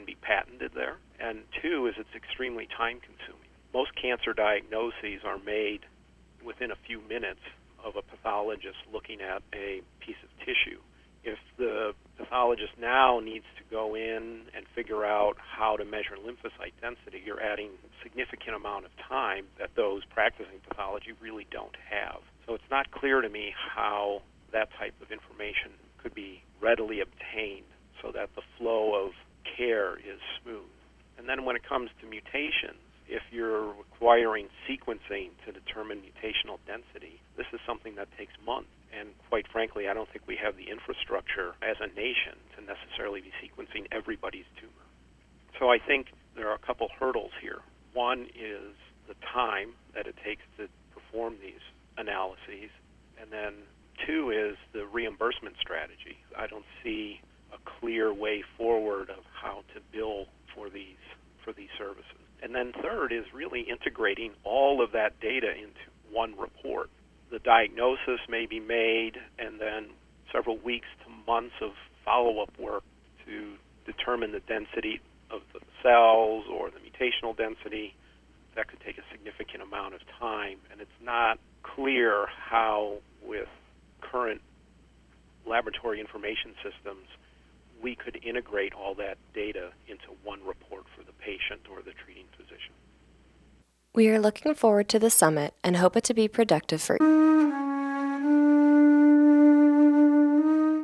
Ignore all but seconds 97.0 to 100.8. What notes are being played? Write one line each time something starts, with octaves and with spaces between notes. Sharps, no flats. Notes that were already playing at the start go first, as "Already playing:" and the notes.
Already playing: D#4
D4
C#4
D4
D#4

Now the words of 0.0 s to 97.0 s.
be patented there. And two, is it's extremely time consuming. Most cancer diagnoses are made within a few minutes of a pathologist looking at a piece of tissue. If the pathologist now needs to go in and figure out how to measure lymphocyte density, you're adding significant amount of time that those practicing pathology really don't have. So it's not clear to me how that type of information could be readily obtained so that the flow of care is smooth. And then when it comes to mutations, if you're requiring sequencing to determine mutational density, this is something that takes months. And quite frankly, I don't think we have the infrastructure as a nation to necessarily be sequencing everybody's tumor. So I think there are a couple hurdles here. One is the time that it takes to perform these analyses, and then two is the reimbursement strategy. I don't see a clear way forward of how to bill for these for these services. And then third is really integrating all of that data into one report. The diagnosis may be made and then several weeks to months of follow-up work to determine the density of the cells or the mutational density. That could take a significant amount of time, and it's not clear how, with current laboratory information systems, we could integrate all that data into one report for the patient or the treating physician. We are looking forward to the summit and hope it to be productive for